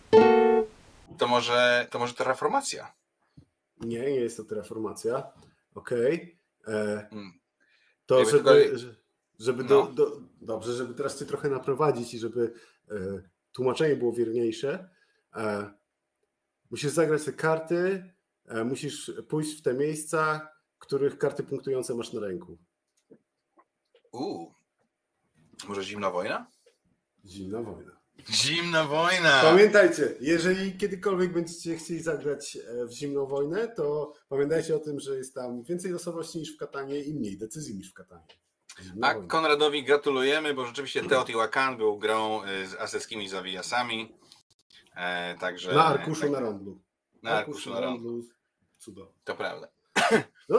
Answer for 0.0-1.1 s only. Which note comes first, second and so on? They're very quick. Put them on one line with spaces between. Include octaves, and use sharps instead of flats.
A4 A#3 F#4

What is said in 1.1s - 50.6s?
To może, to może reformacja. Nie, nie jest to terraformacja. Okej. Okay. E, hmm. To, żeby, żeby do, no. do, dobrze, żeby teraz cię trochę naprowadzić i żeby e, tłumaczenie było wierniejsze, e, musisz zagrać te karty, e, musisz pójść w te miejsca, których karty punktujące masz na ręku. Uuu. Może zimna wojna? Zimna wojna. Zimna wojna! Pamiętajcie, jeżeli kiedykolwiek będziecie chcieli zagrać e, w zimną wojnę, to pamiętajcie o tym, że jest tam więcej losowości niż w Katanie i mniej decyzji niż w Katanie. A. Konradowi gratulujemy, bo rzeczywiście Teotihuacan był grą y, z aseckimi zawijasami. E, także. Na arkuszu tak, na rądlu. Na arkuszu na rądlu. Cudownie. To prawda. No